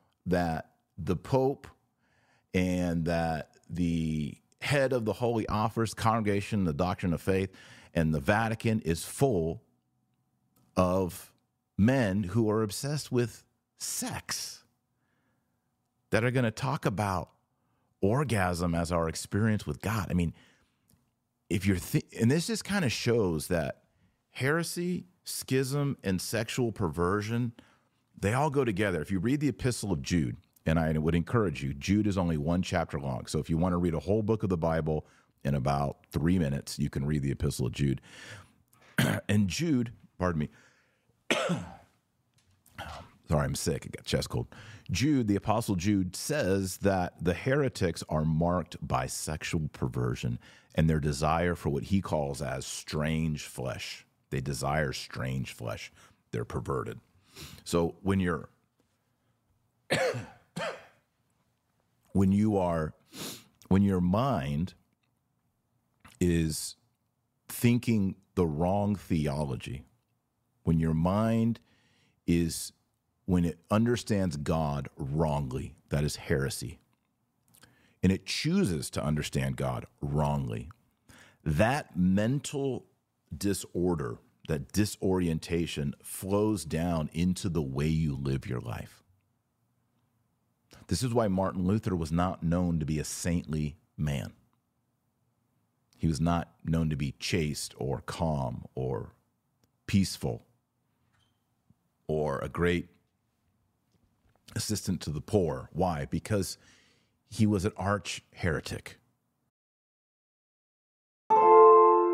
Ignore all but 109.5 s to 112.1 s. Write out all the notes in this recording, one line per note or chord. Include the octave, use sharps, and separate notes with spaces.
A4
C5
F4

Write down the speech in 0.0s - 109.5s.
that the Pope and that the head of the Holy Office, Congregation, the Doctrine of Faith, and the Vatican is full of men who are obsessed with sex that are going to talk about orgasm as our experience with God. I mean, if you're, th- and this just kind of shows that heresy, schism, and sexual perversion, they all go together. If you read the Epistle of Jude, and I would encourage you, Jude is only one chapter long. So if you want to read a whole book of the Bible, in about three minutes. You can read the Epistle of Jude. and Jude, pardon me, sorry, I'm sick. I got chest cold. Jude, the apostle Jude, says that the heretics are marked by sexual perversion and their desire for what he calls as strange flesh. They desire strange flesh. They're perverted. So when you're when you are when your mind is thinking the wrong theology, when your mind is when it understands God wrongly, that is heresy. And it chooses to understand God wrongly. That mental disorder, that disorientation flows down into the way you live your life. This is why Martin Luther was not known to be a saintly man. He was not known to be chaste or calm or peaceful or a great assistant to the poor. Why? Because he was an arch heretic.